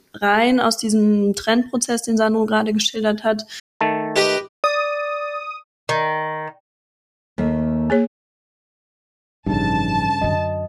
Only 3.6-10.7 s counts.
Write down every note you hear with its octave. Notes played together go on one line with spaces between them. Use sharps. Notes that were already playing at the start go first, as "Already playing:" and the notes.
D#3 A3 A5
G4 B4 D#5
D5 D#6
D#3
D#2 A3 A#3
A#3 G#4 C#5
A1 G2 C#3 F3 D#4 A5
F#2 D3 D#5